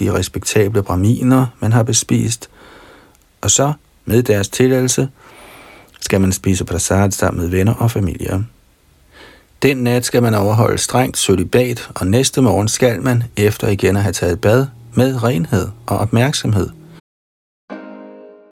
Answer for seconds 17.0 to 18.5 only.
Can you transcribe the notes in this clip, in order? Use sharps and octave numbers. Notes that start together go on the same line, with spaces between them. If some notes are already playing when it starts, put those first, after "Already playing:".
G#3 C4 D#4 F#4 A#4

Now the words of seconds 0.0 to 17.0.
de respektable braminer, man har bespist, og så, med deres tilladelse, skal man spise prasad sammen med venner og familie. Den nat skal man overholde strengt sølibat, og næste morgen skal man, efter igen at have taget bad, med renhed og opmærksomhed,